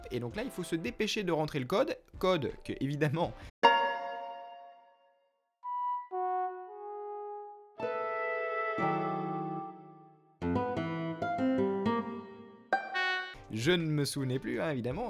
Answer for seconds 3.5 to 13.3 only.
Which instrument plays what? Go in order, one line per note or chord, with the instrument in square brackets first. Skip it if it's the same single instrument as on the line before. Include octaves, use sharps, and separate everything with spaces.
[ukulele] C#5 F5 A#5
[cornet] B5
F#4
G#4
[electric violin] G#4 A4 [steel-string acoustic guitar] B4 A5 [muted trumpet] E5
[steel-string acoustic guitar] D#3 F#3 E4 [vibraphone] G5 D6
[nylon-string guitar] F2
B3
E3
F5
C4
G3
A#3
[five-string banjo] G5
[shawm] F#4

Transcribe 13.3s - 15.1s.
je ne me souvenais plus, hein, évidemment.